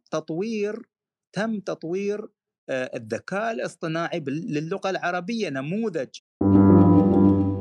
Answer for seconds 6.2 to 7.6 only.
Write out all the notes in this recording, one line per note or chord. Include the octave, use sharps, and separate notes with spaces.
G2
G2
F3
G2
G2
G2
G2